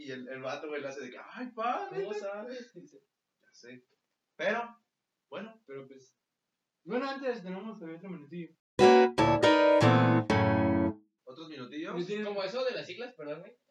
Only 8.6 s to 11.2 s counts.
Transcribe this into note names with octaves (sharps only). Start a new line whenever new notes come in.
A#3 C#4 F#4 B4
D2 A#2 E4 C#5 A5
D#4 A#4 B4 D5 D#5
A#2 E3 A3 B3 C4
F#2 A2 C#3 A3 C#4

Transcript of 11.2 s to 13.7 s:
otros minutillos. Como eso de las siglas, perdón, güey.